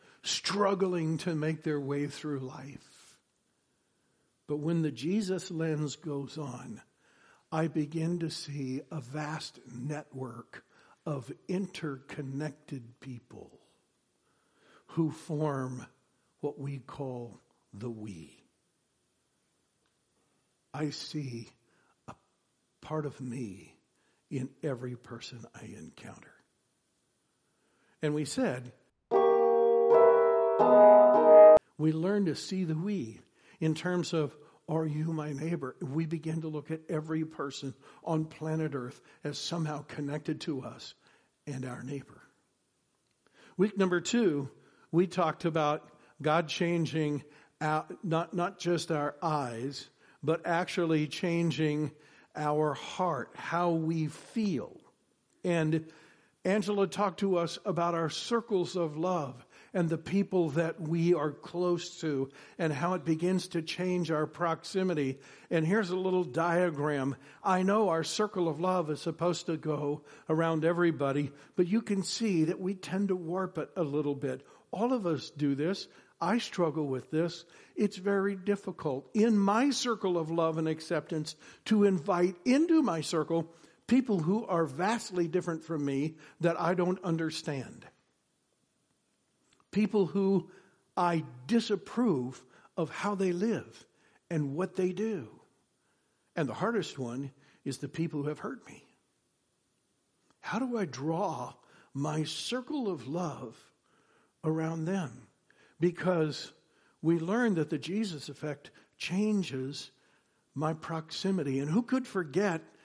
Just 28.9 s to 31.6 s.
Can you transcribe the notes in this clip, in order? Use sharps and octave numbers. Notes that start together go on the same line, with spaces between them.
A#3 G4 C#6
A#4 B4 C#5 E5
G#3 B3 F#5 A5
G#3 D#4 A#4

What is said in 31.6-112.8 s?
we learn to see the we in terms of are you my neighbor? We begin to look at every person on planet Earth as somehow connected to us and our neighbor. Week number two, we talked about God changing our, not, not just our eyes, but actually changing our heart, how we feel. And Angela talked to us about our circles of love and the people that we are close to and how it begins to change our proximity. And here's a little diagram. I know our circle of love is supposed to go around everybody, but you can see that we tend to warp it a little bit. All of us do this. I struggle with this. It's very difficult in my circle of love and acceptance to invite into my circle people who are vastly different from me that I don't understand people who I disapprove of how they live and what they do. And the hardest one is the people who have hurt me. How do I draw my circle of love around them? Because we learn that the Jesus effect changes my proximity. And who could forget